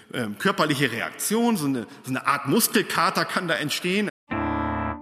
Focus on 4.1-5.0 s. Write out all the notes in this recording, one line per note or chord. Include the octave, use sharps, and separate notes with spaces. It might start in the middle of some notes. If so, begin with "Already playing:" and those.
D#2 A2 C4 D4 E4